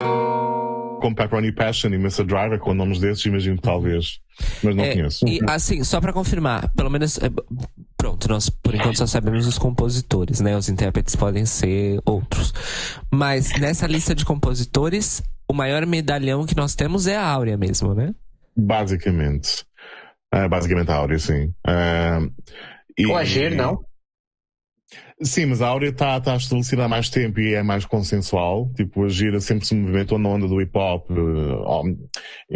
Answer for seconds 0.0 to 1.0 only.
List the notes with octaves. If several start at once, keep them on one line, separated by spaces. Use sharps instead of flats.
B2 A#3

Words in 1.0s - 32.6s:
como Pepperoni Passion e Mr. Driver, com nomes desses, imagino talvez. Mas não É, conheço. E assim, só pra confirmar, pelo menos. é, Pronto, nós por enquanto só sabemos os compositores, né? Os intérpretes podem ser outros. Mas nessa lista de compositores, o maior medalhão que nós temos é a Áurea mesmo, né? Basicamente. Ah, basicamente a Áurea, sim. Ah, e- O Agir, não? Sim, mas a Áurea está tá estabelecida há mais tempo e é mais consensual. Tipo, a Gira sempre se movimentou na onda do hip hop, eh,